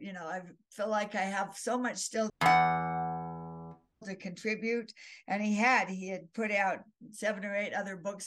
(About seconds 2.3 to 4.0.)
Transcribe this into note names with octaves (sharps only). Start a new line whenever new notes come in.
E2 F#5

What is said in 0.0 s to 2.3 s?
you know i feel like i have so much still